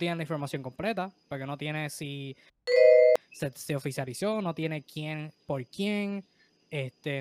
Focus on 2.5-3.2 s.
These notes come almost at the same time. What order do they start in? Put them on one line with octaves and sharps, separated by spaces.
B4 C5 D#5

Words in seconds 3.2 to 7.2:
se, oficializó, no tiene quién por quién, este,